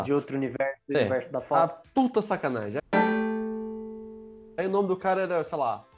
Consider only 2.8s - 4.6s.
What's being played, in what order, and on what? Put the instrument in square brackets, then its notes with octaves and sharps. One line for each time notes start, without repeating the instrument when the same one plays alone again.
[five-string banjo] A3 G4